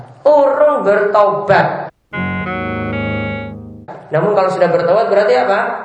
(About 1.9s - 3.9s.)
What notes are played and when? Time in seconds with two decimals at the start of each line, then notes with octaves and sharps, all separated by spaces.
2.13 F#1 F#3 G#3
2.46 D#2 G#2 F#3
2.92 C#4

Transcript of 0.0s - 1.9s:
Urung bertobat.